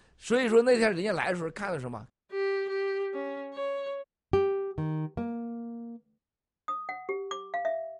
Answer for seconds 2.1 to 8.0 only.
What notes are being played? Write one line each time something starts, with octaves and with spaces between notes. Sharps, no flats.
G4
G4
C#4
C#5
G4
D#3
A#3
D#6
F#5
G4
D6
F5
E5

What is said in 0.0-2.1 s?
所以说那天人家来的时候看到什么？